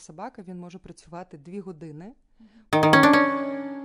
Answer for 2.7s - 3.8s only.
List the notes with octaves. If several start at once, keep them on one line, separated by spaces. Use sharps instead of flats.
D#3
D#3
C#4
D4
C#4